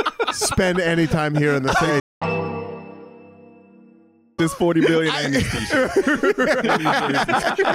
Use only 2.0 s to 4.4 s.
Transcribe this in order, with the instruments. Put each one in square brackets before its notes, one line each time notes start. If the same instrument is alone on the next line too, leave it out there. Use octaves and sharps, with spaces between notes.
[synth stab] G2 E3 A#3 E7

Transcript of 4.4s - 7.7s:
this forty billion and